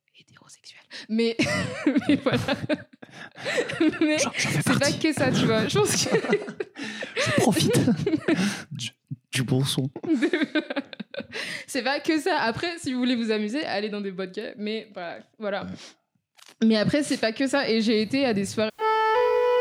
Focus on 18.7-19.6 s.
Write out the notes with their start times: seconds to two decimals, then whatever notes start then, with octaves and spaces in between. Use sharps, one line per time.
18.80 A4
19.14 B4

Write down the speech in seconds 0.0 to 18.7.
hétérosexuels. Mais, mais voilà. mais c'est pas que ça, tu vois. Je pense que. Je profite du, du bon son. c'est pas que ça. Après, si vous voulez vous amuser, allez dans des boîtes gays. Mais voilà. voilà. Ouais. Mais après, c'est pas que ça. Et j'ai été à des soirées.